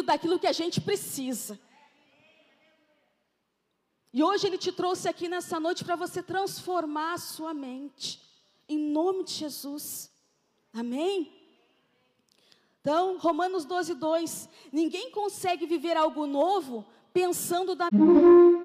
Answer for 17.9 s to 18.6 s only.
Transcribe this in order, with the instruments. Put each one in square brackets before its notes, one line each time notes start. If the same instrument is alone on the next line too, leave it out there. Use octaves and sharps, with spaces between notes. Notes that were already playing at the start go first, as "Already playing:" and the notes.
[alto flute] G#3
D#4
F4
D4
F4